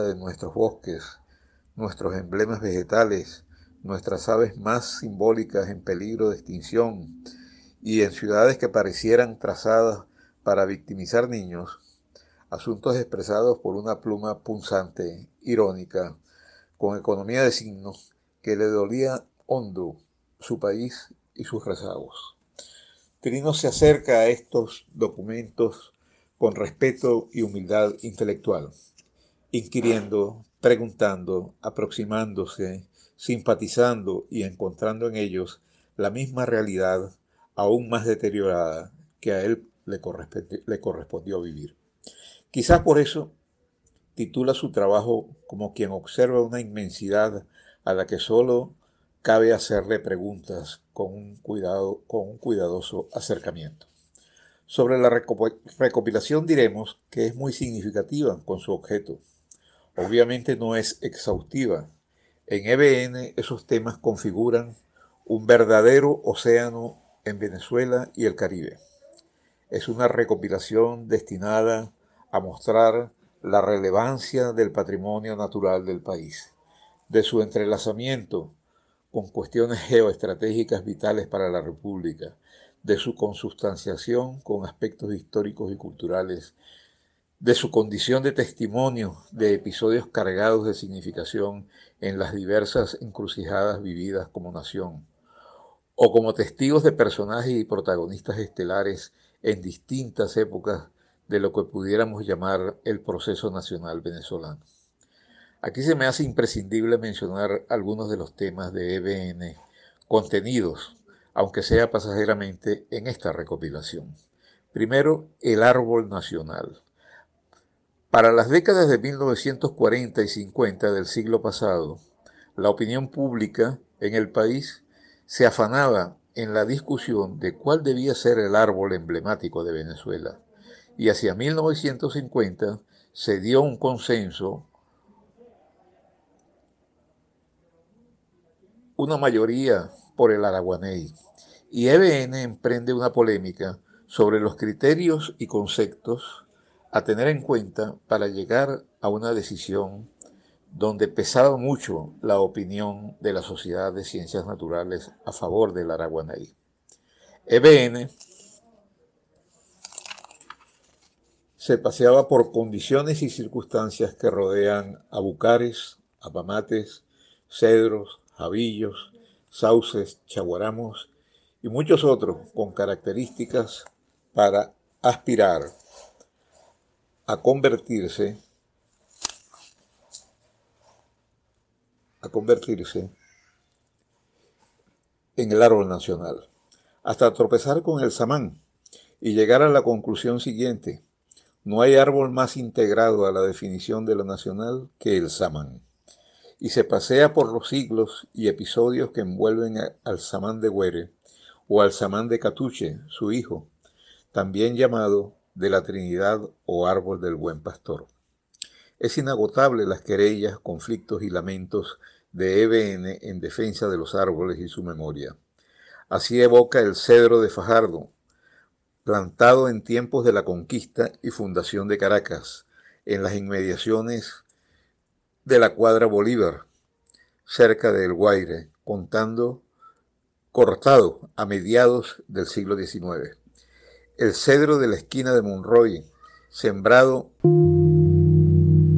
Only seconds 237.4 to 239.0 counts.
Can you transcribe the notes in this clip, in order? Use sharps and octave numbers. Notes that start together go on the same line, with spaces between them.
D#3 F4
F#2
D#3
F#2
D#3
F#2
D#3